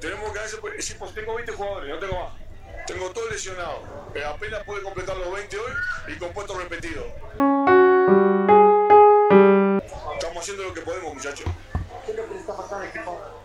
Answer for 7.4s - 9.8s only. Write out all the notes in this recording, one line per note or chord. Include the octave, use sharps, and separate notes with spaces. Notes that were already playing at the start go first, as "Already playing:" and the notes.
Already playing: C#4
F#4
G3
G#4
G#4
G3